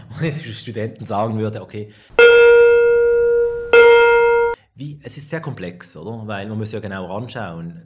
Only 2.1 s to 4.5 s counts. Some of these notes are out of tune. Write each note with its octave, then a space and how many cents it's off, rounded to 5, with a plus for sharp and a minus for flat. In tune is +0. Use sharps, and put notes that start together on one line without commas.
A#4 +25
A#4 +15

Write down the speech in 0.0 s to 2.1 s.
und jetzt Studenten sagen würde, okay,